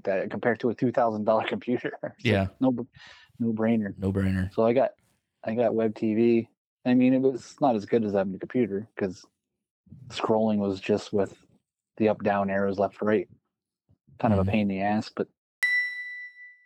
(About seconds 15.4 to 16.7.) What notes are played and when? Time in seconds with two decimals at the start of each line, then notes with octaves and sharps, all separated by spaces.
15.63 B6